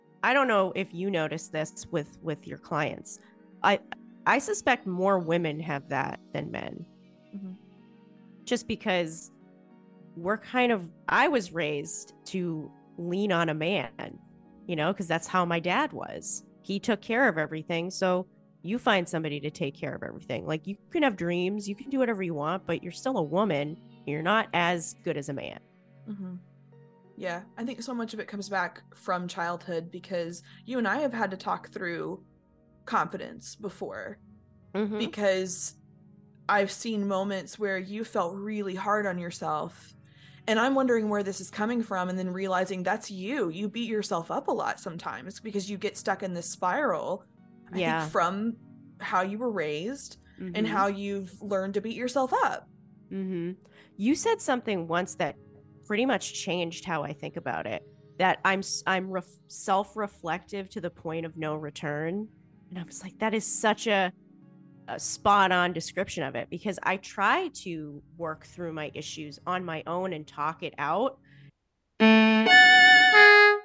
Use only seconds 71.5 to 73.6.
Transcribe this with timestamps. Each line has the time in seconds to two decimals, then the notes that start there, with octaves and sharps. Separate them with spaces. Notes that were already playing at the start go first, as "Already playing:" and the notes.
72.01 A3
72.48 F#5 A6
73.14 G#4